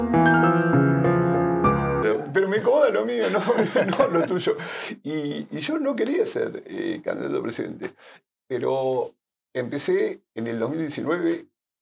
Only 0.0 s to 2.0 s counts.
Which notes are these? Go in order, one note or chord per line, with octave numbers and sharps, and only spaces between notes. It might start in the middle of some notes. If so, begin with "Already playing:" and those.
Already playing: E2 A#3
E3
G6
F6
F3 E6
C#3
F3
F3
C#2 D6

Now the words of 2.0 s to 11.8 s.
Pero, me incomoda lo mío, no, lo tuyo. Y, yo no quería ser eh, candidato a presidente, pero empecé en el 2019